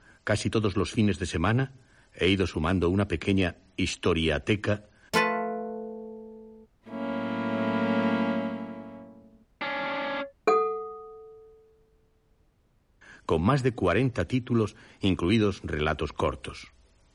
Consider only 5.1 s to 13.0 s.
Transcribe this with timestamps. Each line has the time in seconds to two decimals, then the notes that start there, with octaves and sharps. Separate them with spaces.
5.13 A3 F4 B4 A5
6.87 A2 F#3 A3 A#3 C#4 E4
9.62 C#4 D4
10.47 A4 F#5 D#6